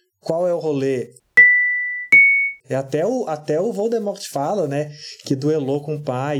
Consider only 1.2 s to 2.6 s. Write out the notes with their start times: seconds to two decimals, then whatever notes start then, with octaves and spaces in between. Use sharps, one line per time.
1.37 B6
2.12 C#7